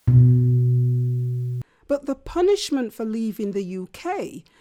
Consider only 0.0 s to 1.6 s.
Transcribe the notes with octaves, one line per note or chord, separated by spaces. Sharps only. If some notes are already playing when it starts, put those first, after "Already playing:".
B2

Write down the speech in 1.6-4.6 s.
But the punishment for leaving the UK